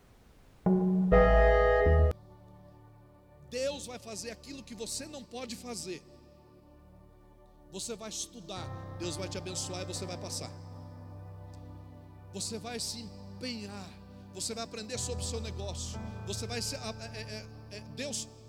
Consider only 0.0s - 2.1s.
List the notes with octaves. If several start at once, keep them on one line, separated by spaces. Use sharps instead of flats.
F#3
A1 G#4 B4 D#5 E5 G5
D#2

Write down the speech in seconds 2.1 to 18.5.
Deus vai fazer aquilo que você não pode fazer. Você vai estudar, Deus vai te abençoar e você vai passar. Você vai se empenhar, você vai aprender sobre o seu negócio. Você vai ser. É, é, é, Deus,